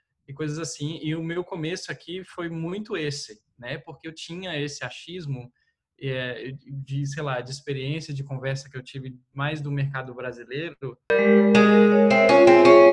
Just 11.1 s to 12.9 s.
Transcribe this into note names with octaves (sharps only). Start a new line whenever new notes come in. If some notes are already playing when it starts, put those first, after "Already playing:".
Already playing: G3 A#4
G#3
A#4
G#3 A#4
A#4
C#5
C4 E5
C#4 F4
C4 G#4
C#4 E5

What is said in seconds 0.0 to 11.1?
e coisas assim. E o meu começo aqui foi muito esse, né? Porque eu tinha esse achismo é, de, sei lá, de experiência, de conversa que eu tive mais do mercado brasileiro,